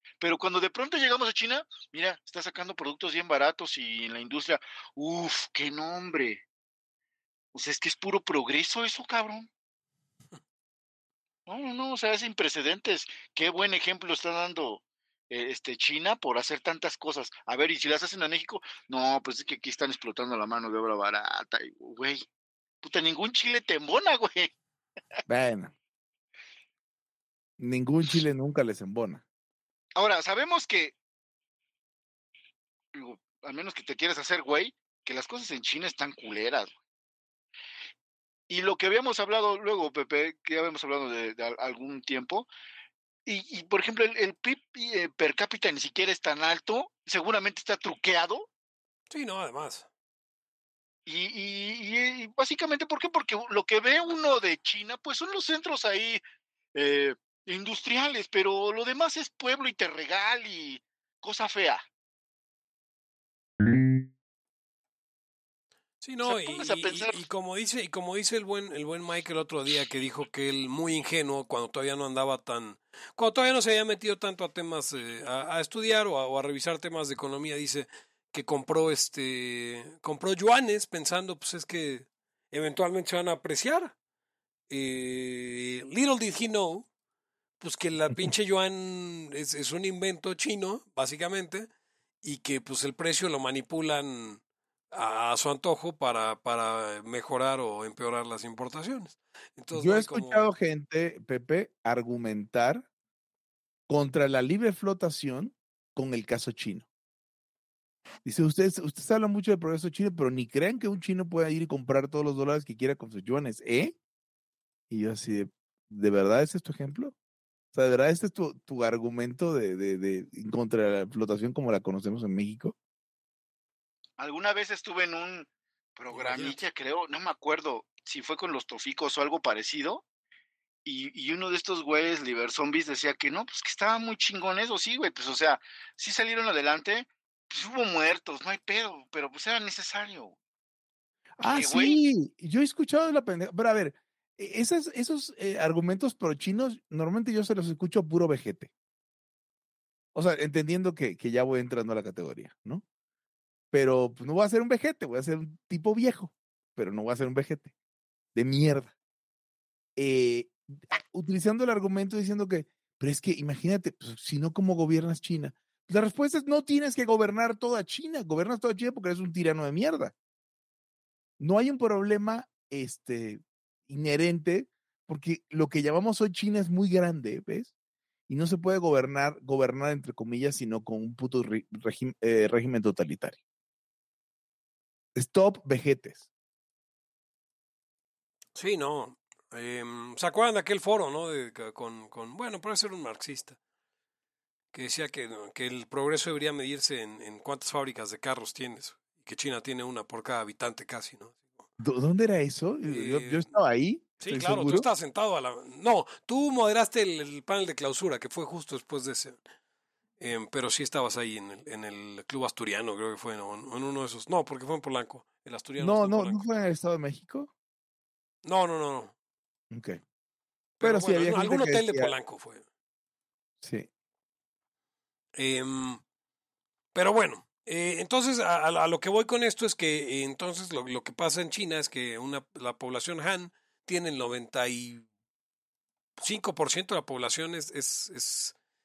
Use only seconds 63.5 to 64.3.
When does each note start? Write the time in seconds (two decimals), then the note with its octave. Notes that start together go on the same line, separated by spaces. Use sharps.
63.60 G#2
63.66 A#2
63.73 C3